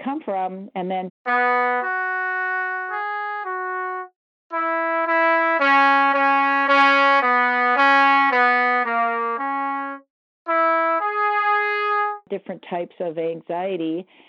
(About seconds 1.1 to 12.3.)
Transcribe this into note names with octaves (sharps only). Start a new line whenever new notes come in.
B3
F#4
G#4
F#4
E4
E4
C#4
C#4
C#4
B3
C#4
B3
A#3
C#4
E4
G#4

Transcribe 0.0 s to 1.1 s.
come from, and then